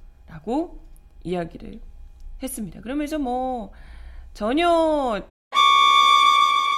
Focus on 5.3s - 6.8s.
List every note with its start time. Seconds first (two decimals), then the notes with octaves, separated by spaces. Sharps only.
5.55 C#6 D6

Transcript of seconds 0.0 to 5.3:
라고 이야기를 했습니다. 그러면서 뭐 전혀